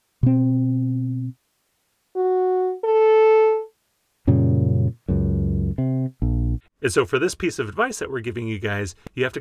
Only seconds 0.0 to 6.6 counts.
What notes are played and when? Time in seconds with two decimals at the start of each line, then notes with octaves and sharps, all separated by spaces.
0.23 B2 C4
2.16 F#4
2.84 A4
4.27 F#2 A#2 C#3 G3
5.08 C#2 F#2
5.78 C3
6.22 A#1